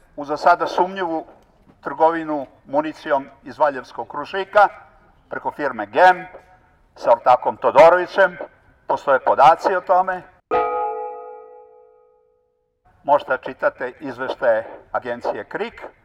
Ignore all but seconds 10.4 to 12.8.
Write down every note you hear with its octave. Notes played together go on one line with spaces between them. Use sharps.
A4 B4 F5 G#5